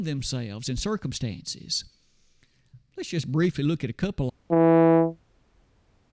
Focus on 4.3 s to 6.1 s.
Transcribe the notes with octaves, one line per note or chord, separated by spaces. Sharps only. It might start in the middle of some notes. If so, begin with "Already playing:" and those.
E3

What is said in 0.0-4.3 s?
themselves in circumstances. Let's just briefly look at a couple